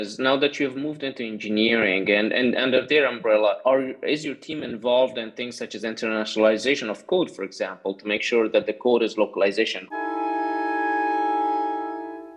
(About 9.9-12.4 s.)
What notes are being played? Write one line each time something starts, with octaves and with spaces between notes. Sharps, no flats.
D#4 E4 G4 A4 E5 G#5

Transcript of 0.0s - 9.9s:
is now that you have moved into engineering and, and under their umbrella, are is your team involved in things such as internationalization of code, for example, to make sure that the code is localization